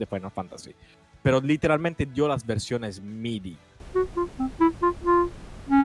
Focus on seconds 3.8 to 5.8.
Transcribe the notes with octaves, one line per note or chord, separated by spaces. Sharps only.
F#4
F4
C4
E4
F4
F4
C#4